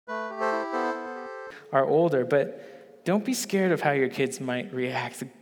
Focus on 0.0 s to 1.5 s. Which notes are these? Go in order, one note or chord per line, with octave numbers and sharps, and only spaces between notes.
A3 B4
G4
A4 C5
E4
B3 A4 C5
B3
G4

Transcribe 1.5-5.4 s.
are older, but don't be scared of how your kids might react.